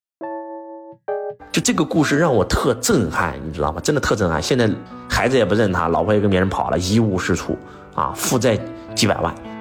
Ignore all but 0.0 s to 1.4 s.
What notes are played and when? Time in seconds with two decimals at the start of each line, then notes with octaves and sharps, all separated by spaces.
0.21 E4 C#5 A5
1.08 G#4 D5 D#5 G5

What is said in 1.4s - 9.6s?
就这个故事让我特震撼，你知道吗？真的特震撼。现在孩子也不认他，老婆也跟别人跑了，一无是处啊，负债几百万，